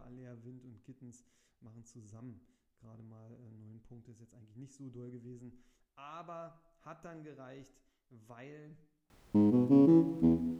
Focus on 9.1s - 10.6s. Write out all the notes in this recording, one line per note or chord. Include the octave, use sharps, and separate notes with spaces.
G#2
B2
C#3
E3
E2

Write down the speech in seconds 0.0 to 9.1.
Alea, Wind und Gittens machen zusammen gerade mal äh, neun Punkte. Ist jetzt eigentlich nicht so doll gewesen, aber hat dann gereicht, weil